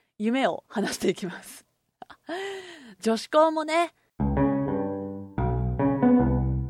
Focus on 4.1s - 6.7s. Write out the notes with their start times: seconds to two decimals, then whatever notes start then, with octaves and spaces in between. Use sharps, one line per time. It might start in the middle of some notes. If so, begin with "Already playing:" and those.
4.20 C#2
4.37 C#3
4.68 G2
5.38 B1
5.79 C#3
6.03 B3
6.19 C2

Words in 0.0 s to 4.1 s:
夢を話していきます。女子校もね、